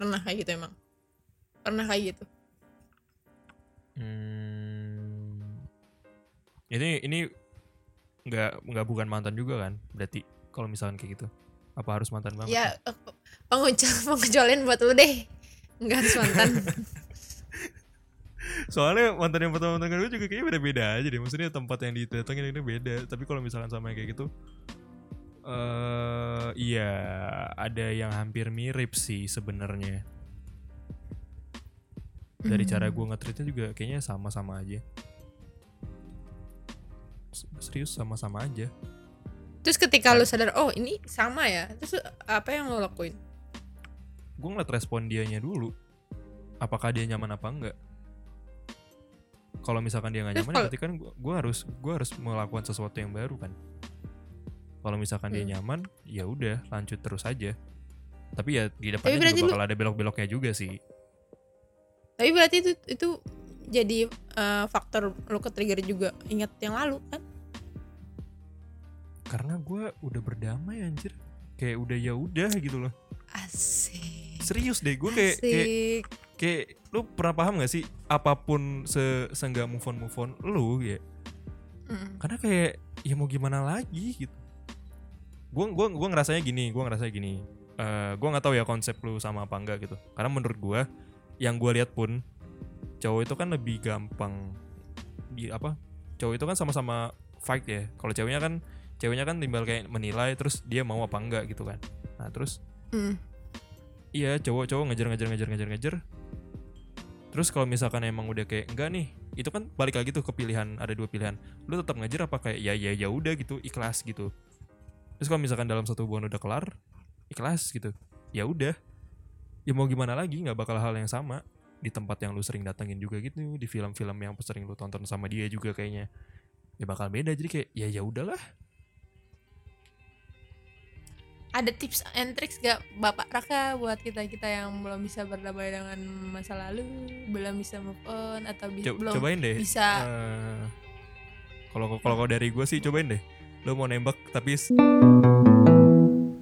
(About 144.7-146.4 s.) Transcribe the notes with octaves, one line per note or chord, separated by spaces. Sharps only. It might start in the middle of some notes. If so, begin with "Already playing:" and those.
Already playing: B3
D4
B2
B2
A2
E3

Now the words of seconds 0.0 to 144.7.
pernah kayak gitu emang pernah kayak gitu Hmm, ini ini nggak nggak bukan mantan juga kan? Berarti kalau misalkan kayak gitu, apa harus mantan banget? ya eh, pengecualian pengecualian buat lo deh nggak harus mantan Soalnya mantan yang pertama mantan kedua juga kayaknya beda-beda aja deh. Maksudnya tempat yang didatengin ini beda. Tapi kalau misalkan sama yang kayak gitu, eh iya ada yang hampir mirip sih sebenarnya. Dari cara gue nge-treatnya juga kayaknya sama-sama aja. Serius sama-sama aja. terus ketika lo sadar oh ini sama ya? Terus apa yang lo lakuin? Gue ngeliat respon dianya dulu. Apakah dia nyaman apa enggak? Kalau misalkan dia nggak nyaman kalau- berarti kan gue harus gue harus melakukan sesuatu yang baru kan. Kalau misalkan dia Hmm. nyaman ya udah lanjut terus aja. Tapi ya di depannya juga lu- bakal ada belok-beloknya juga sih tapi berarti itu itu jadi eh, faktor lo ke trigger juga ingat yang lalu kan? Karena gue udah berdamai anjir. Kayak udah ya udah gitu loh. Asik. Serius deh gue kayak kayak asik. kayak lu pernah paham gak sih apa pun se seenggak move on move on lu ya? Mm. karena kayak ya mau gimana lagi gitu. Gue gua gua ngerasanya gini gue ngerasanya gini. Eh gue nggak tahu ya konsep lu sama apa enggak gitu. Karena menurut gue yang gue lihat pun cowok itu kan lebih gampang di apa cowok itu kan sama-sama fight ya. Kalau ceweknya kan ceweknya kan timbal kayak menilai terus dia mau apa enggak gitu kan. Nah terus Mm. iya cowok-cowok ngejar ngejar ngejar ngejar ngejar. Terus kalau misalkan emang udah kayak enggak nih itu kan balik lagi tuh ke pilihan ada dua pilihan. Lu tetap ngejar apa kayak ya ya ya udah gitu ikhlas gitu. Terus kalau misalkan dalam satu hubungan udah kelar ikhlas gitu. Ya udah ya mau gimana lagi nggak bakal hal yang sama. Di tempat yang lu sering datengin juga gitu di film-film yang sering lu tonton sama dia juga kayaknya. Ya bakal beda jadi kayak ya ya udahlah. Ada tips and tricks gak Bapak Raka buat kita-kita yang belum bisa berdamai dengan masa lalu, belum bisa move on atau bi- Co- belum cobain deh. bisa? Eh, kalau kalau kalau dari gue sih cobain deh. Lo mau nembak tapi